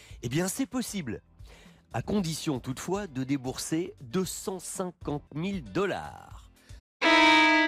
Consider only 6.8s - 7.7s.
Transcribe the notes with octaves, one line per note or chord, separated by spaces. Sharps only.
D#4 E4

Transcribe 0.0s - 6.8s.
eh bien c'est possible. À condition toutefois de débourser 250 000 dollars.